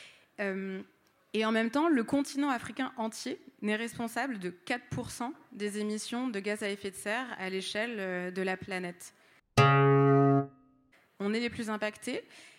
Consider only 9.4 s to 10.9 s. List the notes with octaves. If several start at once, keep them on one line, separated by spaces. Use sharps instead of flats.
C#3